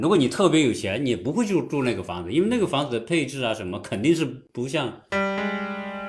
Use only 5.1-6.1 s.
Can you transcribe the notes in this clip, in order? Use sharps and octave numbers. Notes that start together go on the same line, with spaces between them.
G3
G#3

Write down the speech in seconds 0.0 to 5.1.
如果你特别有钱，你也不会住住那个房子，因为那个房子的配置啊什么肯定是不像